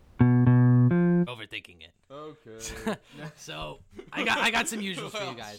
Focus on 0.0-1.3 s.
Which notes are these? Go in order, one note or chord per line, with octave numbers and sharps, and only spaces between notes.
B2
B2
F3